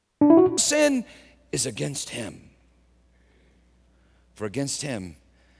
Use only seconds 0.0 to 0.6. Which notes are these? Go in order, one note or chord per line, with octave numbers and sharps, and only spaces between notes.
D4
E4
F#4